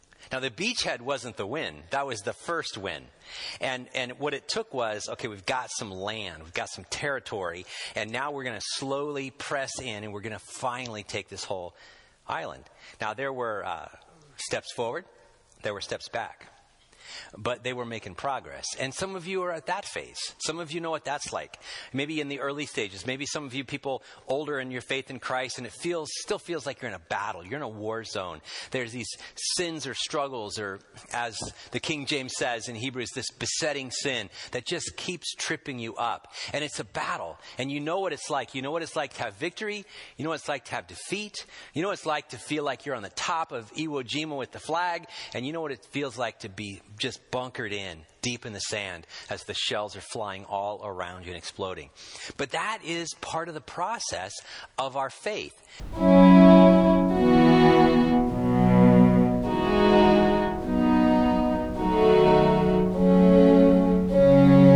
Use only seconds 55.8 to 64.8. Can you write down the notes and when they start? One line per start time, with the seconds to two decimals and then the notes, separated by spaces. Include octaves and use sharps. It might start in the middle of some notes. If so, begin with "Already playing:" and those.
55.97 F#3 C#4 E4
57.13 E3 B3 F#4
58.30 B2 F#3 B3
59.46 E3 G#3 D#4 F#4
60.63 F#3 B3 D#4
61.79 D#3 F#3 A3 D#4 F#4
62.95 F#3 A3 C#4
64.11 C#3 F#3 C#4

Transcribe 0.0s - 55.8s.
Now, the beachhead wasn't the win. That was the first win. And, and what it took was, okay, we've got some land, we've got some territory, and now we're going to slowly press in and we're going to finally take this whole island. Now, there were uh, steps forward, there were steps back but they were making progress. And some of you are at that phase. Some of you know what that's like. Maybe in the early stages. Maybe some of you people older in your faith in Christ and it feels, still feels like you're in a battle. You're in a war zone. There's these sins or struggles or as the King James says in Hebrews, this besetting sin that just keeps tripping you up. And it's a battle. And you know what it's like. You know what it's like to have victory. You know what it's like to have defeat. You know what it's like to feel like you're on the top of Iwo Jima with the flag. And you know what it feels like to be just bunkered in deep in the sand as the shells are flying all around you and exploding. But that is part of the process of our faith.